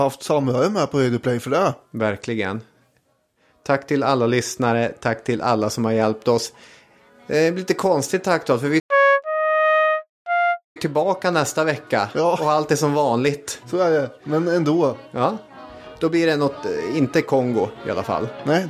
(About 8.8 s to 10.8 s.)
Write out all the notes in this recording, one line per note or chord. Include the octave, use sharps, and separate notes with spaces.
C#5
D#5
F5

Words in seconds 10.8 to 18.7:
tillbaka nästa vecka. Ja. Och allt är som vanligt. Så är det, men ändå. Ja. Då blir det något, eh, inte Kongo i alla fall. Nej,